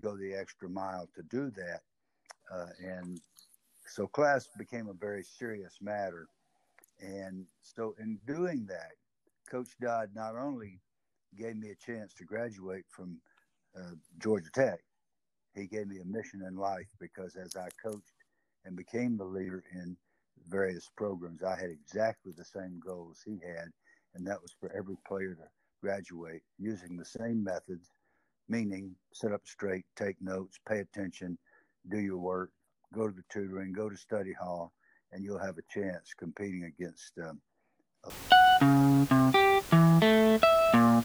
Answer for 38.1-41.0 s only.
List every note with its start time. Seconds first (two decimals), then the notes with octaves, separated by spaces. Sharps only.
38.32 F#5
38.61 C#3
39.11 C3
39.34 G4
39.72 E3
40.02 A3
40.43 E5
40.74 A#2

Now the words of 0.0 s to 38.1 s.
go the extra mile to do that. Uh, and so class became a very serious matter. And so, in doing that, Coach Dodd not only gave me a chance to graduate from uh, Georgia Tech, he gave me a mission in life because as I coached and became the leader in various programs. I had exactly the same goals he had, and that was for every player to graduate using the same methods, meaning sit up straight, take notes, pay attention, do your work, go to the tutoring, go to study hall, and you'll have a chance competing against um, a